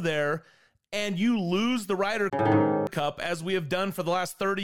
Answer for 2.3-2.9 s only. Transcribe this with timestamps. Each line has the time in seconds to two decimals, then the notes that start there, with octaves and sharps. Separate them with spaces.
2.33 C#3
2.39 A2
2.45 D#3
2.52 G#2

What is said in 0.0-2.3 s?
there and you lose the Ryder